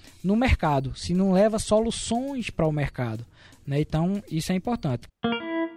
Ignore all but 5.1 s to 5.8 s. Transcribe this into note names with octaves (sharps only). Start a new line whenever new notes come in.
A#3
A#4
E4